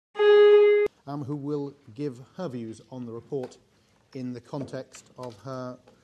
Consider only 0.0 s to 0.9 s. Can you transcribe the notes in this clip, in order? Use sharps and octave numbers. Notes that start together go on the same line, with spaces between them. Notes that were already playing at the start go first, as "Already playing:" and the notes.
G#4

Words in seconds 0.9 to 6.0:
um, who will give her views on the report in the context of her